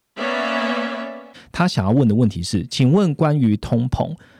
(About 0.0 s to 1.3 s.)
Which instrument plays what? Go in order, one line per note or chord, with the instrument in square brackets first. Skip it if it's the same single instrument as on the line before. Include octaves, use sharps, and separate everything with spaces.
[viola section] A#3 B3 C#4 C#5 D5 E5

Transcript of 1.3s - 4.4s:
她想要问的问题是：请问关于通膨，